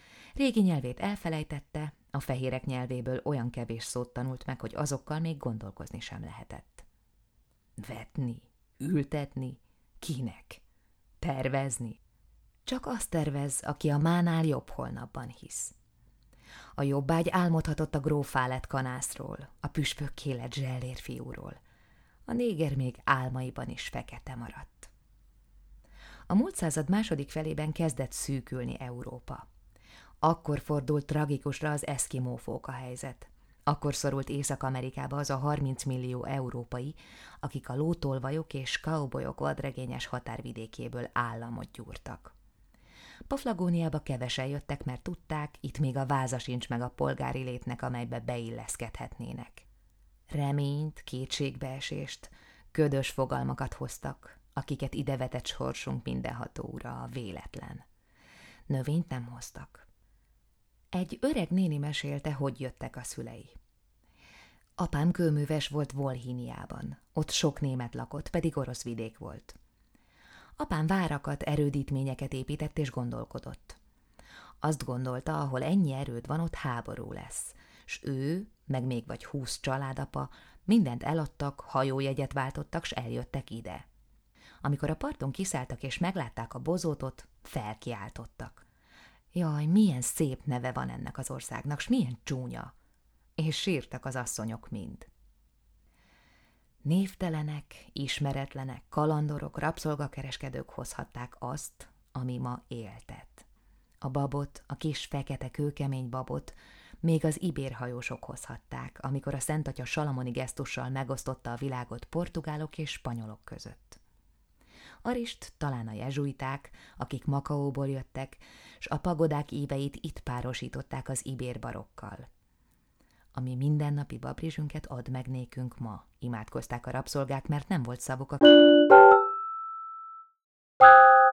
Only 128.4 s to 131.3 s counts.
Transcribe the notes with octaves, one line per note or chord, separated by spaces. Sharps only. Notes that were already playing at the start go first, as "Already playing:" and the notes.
D4 F4 D5 F#6 F#7
G4 B4 C#5 G5 A5 F6
E6
C5 G5 D#6 E6 F#6 G#6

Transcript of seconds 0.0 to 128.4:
Régi nyelvét elfelejtette, a fehérek nyelvéből olyan kevés szót tanult meg, hogy azokkal még gondolkozni sem lehetett. Vetni, ültetni, kinek? Tervezni? Csak azt tervez, aki a mánál jobb holnapban hisz. A jobbágy álmodhatott a grófálet kanászról, a püspök kélet zsellér fiúról. A néger még álmaiban is fekete maradt. A múlt század második felében kezdett szűkülni Európa. Akkor fordult tragikusra az eszkimófók a helyzet. Akkor szorult Észak-Amerikába az a 30 millió európai, akik a lótolvajok és kaubolyok vadregényes határvidékéből államot gyúrtak. Paflagóniába kevesen jöttek, mert tudták, itt még a váza sincs meg a polgári létnek, amelybe beilleszkedhetnének. Reményt, kétségbeesést, ködös fogalmakat hoztak, akiket idevetett sorsunk mindenható ura a véletlen. Növényt nem hoztak. Egy öreg néni mesélte, hogy jöttek a szülei. Apám kőműves volt Volhíniában. Ott sok német lakott, pedig orosz vidék volt. Apám várakat, erődítményeket épített és gondolkodott. Azt gondolta, ahol ennyi erőd van, ott háború lesz, s ő, meg még vagy húsz családapa, mindent eladtak, hajójegyet váltottak, s eljöttek ide. Amikor a parton kiszálltak és meglátták a bozótot, felkiáltottak. Jaj, milyen szép neve van ennek az országnak, s milyen csúnya! És sírtak az asszonyok mind. Névtelenek, ismeretlenek, kalandorok, rabszolgakereskedők hozhatták azt, ami ma éltet. A babot, a kis fekete kőkemény babot még az ibérhajósok hozhatták, amikor a Szentatya salamoni gesztussal megosztotta a világot portugálok és spanyolok között. Arist talán a jezsuiták, akik Makaóból jöttek, s a pagodák éveit itt párosították az ibér barokkal. Ami mindennapi babrizsünket ad meg nékünk ma, imádkozták a rabszolgák, mert nem volt szavuk a